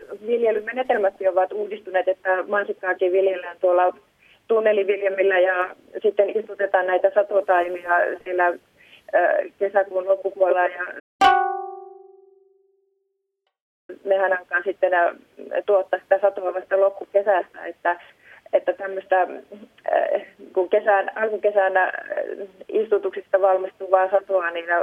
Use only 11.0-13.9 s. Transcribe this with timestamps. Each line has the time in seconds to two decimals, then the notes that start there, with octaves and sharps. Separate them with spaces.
11.21 F#4 G4